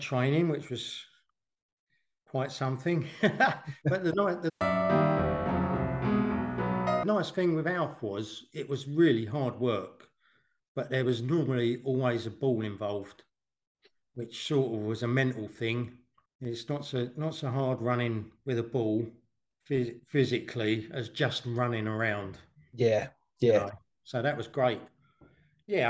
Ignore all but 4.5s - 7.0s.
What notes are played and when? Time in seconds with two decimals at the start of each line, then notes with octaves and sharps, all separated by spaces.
4.61 F#2 D5 E5
4.89 D#3 G3 A#3
5.17 F#1
5.46 F2 C#3 F#3
5.73 C2
6.02 B2 G#3
6.30 B1
6.58 B2 F#3 B3
6.87 D#5 F5